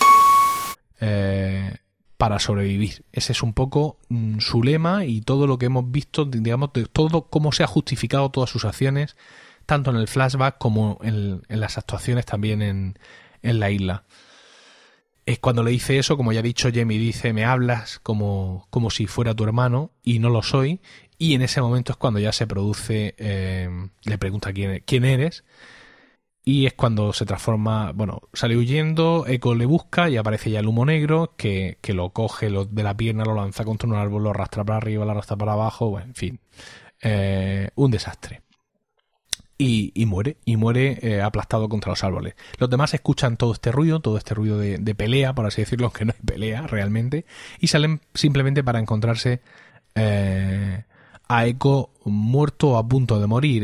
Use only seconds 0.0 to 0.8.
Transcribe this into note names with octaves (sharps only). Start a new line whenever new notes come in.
C#6